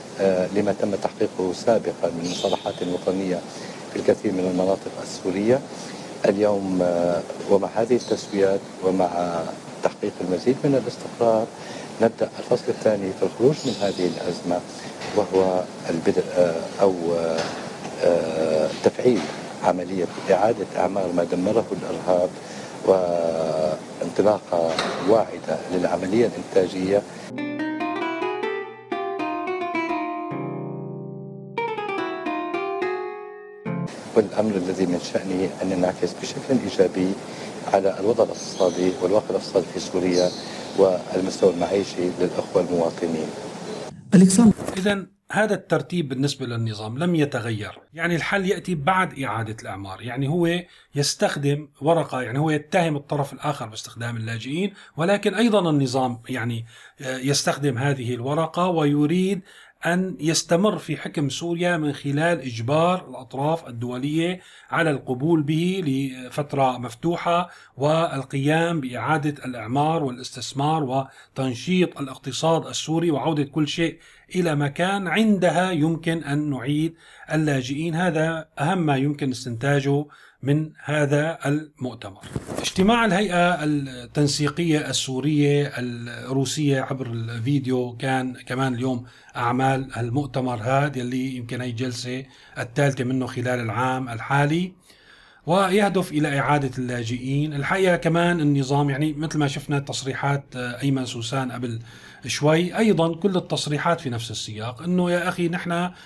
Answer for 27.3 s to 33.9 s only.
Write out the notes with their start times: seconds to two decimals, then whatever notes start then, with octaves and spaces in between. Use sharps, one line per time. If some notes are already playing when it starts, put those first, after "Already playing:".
Already playing: B2 G#3 C4
27.38 D4
27.59 D#4
27.80 D#4 F4
27.96 G4
28.01 E4 F#4
28.22 F#4 G#4
28.43 G4 A4
28.92 F4 G4
29.19 D#4 F4
29.47 F#4
29.61 F4
29.75 E4
29.89 D#4 F4
30.31 C#3 E3 G3
31.58 A#4
31.68 A4
31.78 G#4
31.89 G4
31.98 E4 F#4
32.26 D#4 F4
32.54 F4 G4
32.82 F#4 G#4
33.66 C#3 F3 A3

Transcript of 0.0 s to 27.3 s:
آه، لما تم تحقيقه سابقا من مصالحات وطنية في الكثير من المناطق السورية. اليوم آه، ومع هذه التسويات ومع تحقيق المزيد من الاستقرار نبدأ الفصل الثاني في الخروج من هذه الأزمة وهو البدء آه، أو تفعيل عملية إعادة أعمار ما دمره الإرهاب وانطلاقة واعدة للعملية الإنتاجية